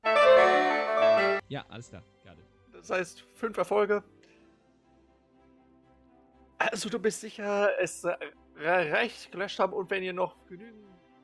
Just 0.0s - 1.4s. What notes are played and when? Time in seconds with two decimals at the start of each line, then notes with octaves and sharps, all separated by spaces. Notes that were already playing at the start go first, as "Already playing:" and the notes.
0.05 A3 E5
0.16 D5
0.21 A3 C5
0.37 F#3 D5
0.53 D4
0.70 A3
0.85 A3
0.97 D5
1.01 A2 E5
1.17 G3 E5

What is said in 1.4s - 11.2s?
Ja, alles klar. It. Das heißt, fünf Erfolge. Also du bist sicher, es äh, reicht gelöscht haben und wenn ihr noch genügend